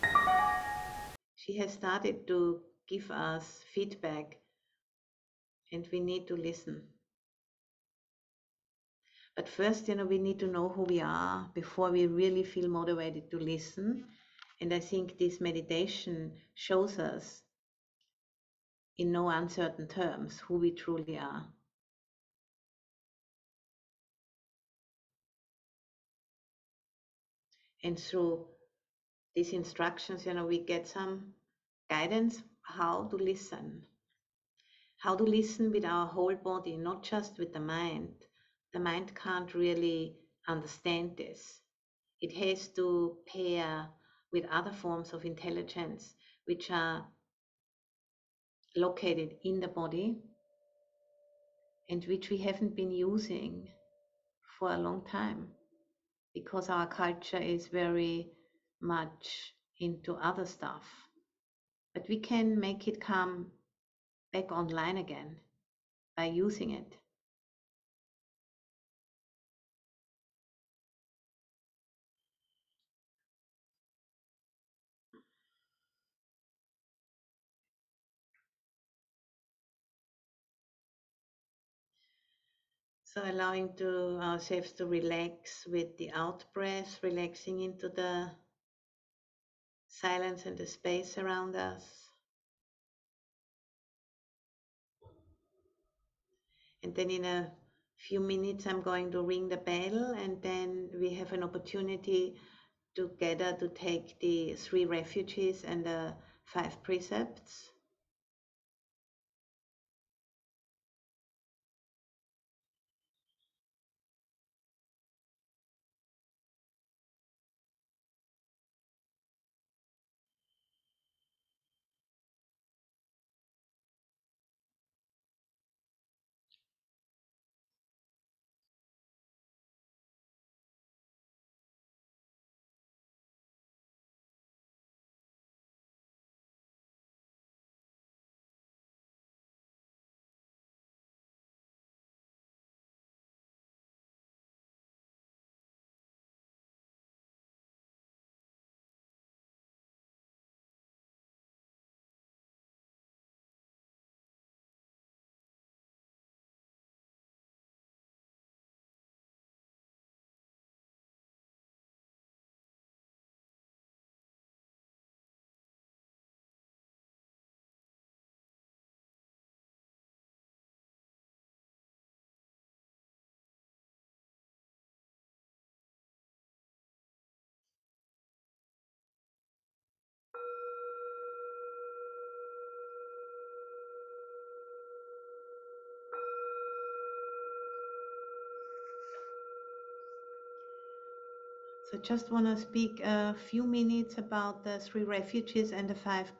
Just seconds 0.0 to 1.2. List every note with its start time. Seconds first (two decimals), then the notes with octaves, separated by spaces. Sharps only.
0.03 A#6
0.15 D6
0.27 F#5
0.39 G#5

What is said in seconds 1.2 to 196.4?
she has started to give us feedback and we need to listen. But first, you know, we need to know who we are before we really feel motivated to listen. And I think this meditation shows us in no uncertain terms who we truly are. And through these instructions, you know, we get some guidance how to listen how to listen with our whole body, not just with the mind. The mind can't really understand this. It has to pair with other forms of intelligence, which are located in the body and which we haven't been using for a long time because our culture is very much into other stuff. But we can make it come back online again by using it. So allowing to uh, ourselves to relax with the out breath, relaxing into the silence and the space around us. And then in a few minutes, I'm going to ring the bell, and then we have an opportunity together to take the three refuges and the five precepts. So just want to speak a few minutes about the three refuges and the five